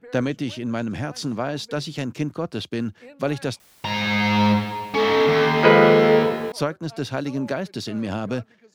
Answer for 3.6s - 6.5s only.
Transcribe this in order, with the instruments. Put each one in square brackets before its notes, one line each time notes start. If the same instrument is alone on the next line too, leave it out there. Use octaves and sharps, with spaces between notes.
[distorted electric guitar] G#2 A#5
[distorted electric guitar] C#4 D#4 [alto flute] A4
[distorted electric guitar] D#2
[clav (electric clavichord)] F3 G#3 B4 [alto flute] A4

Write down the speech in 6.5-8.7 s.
Zeugnis des Heiligen Geistes in mir habe,